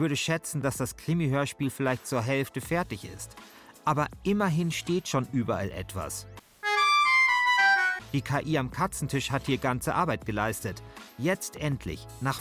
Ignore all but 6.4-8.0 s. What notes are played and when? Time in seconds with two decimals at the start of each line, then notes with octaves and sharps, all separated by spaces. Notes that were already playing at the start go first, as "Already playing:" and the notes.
6.64 G#4
6.77 D6
7.05 C6
7.28 B5
7.46 B5
7.58 G5
7.77 F#4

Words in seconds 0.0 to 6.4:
würde schätzen, dass das Krimi-Hörspiel vielleicht zur Hälfte fertig ist. Aber immerhin steht schon überall etwas.